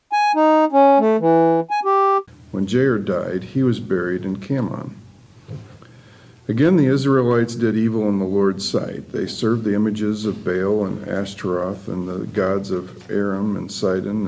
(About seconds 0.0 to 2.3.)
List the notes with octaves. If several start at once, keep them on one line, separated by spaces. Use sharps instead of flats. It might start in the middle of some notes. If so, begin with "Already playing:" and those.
G#5
D#4
C#4
A3
E3
G#5
G4